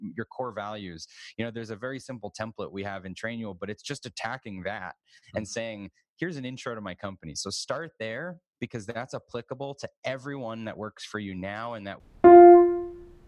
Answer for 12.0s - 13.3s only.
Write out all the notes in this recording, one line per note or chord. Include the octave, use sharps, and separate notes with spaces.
F4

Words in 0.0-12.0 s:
your core values. You know there's a very simple template we have in trainual but it's just attacking that and mm-hmm. saying here's an intro to my company. So start there because that's applicable to everyone that works for you now and that